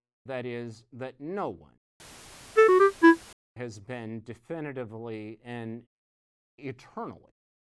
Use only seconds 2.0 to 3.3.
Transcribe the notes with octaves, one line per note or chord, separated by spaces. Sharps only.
A4
F#4
G4
E4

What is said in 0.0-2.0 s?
That is, that no one